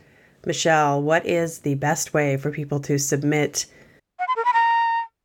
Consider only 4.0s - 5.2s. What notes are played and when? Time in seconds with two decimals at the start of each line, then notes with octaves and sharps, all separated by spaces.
4.19 F#5
4.28 C6
4.36 A#4
4.45 B5
4.53 A#5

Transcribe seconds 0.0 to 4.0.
Michelle, what is the best way for people to submit